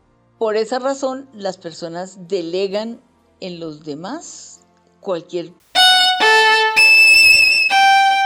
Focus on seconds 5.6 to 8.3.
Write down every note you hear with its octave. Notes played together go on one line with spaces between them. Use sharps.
F#5
A4
E7
G5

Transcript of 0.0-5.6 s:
Por esa razón, las personas delegan en los demás cualquier